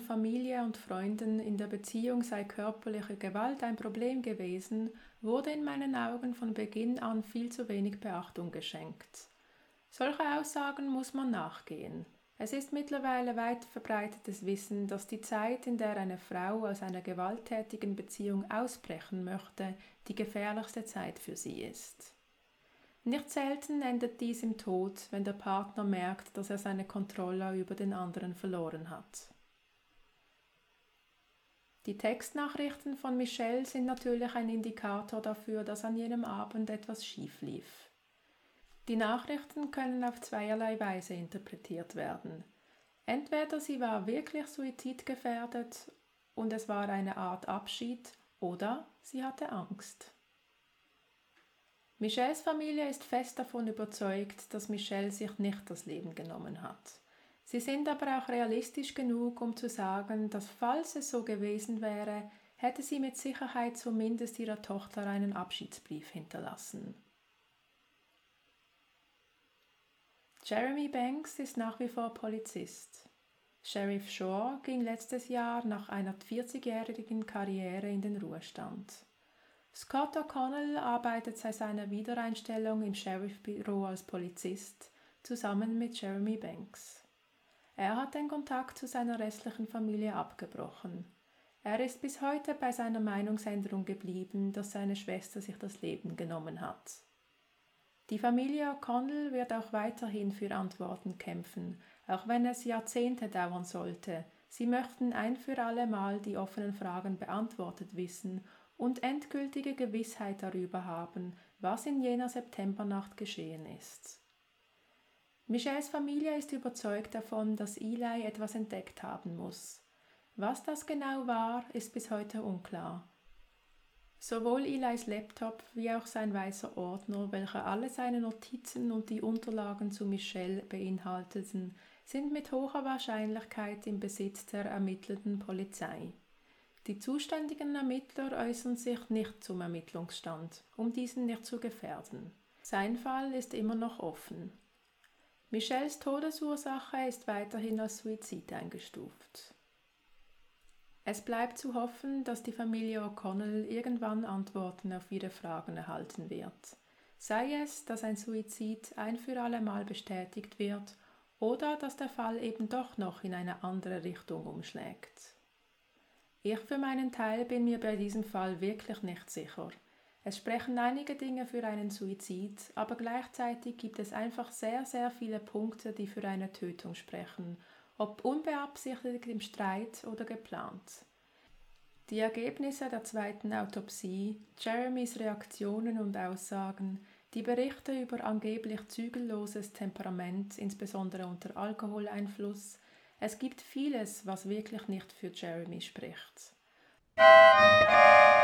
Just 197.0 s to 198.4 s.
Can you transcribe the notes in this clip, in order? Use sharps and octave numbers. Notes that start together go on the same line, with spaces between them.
E5 G5 C6 F#6
D#5
D5 D#5 F5 F#5 G#5 C6